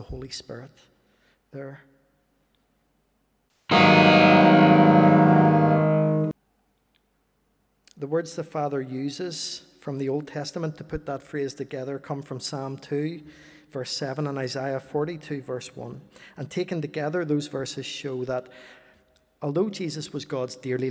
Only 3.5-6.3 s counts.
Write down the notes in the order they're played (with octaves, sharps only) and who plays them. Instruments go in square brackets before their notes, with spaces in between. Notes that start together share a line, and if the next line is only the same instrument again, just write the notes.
[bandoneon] G2 A#3 [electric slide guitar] D#3 G#3 D#4 [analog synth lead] F#3